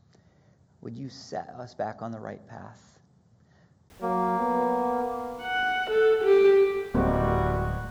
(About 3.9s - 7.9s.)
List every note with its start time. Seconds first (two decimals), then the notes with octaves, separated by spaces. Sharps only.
4.02 F#3 A#3
4.40 B3
5.42 F#5
5.90 A4
6.24 G4
6.94 D1 E2 G3 G#3 A#3 C4 F#4